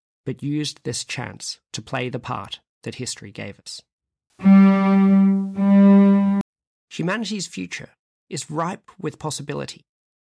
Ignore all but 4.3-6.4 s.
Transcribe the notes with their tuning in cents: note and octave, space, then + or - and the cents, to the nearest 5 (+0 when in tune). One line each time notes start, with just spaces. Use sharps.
G3 -10
G3 +20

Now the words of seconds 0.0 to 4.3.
but used this chance to play the part that history gave us.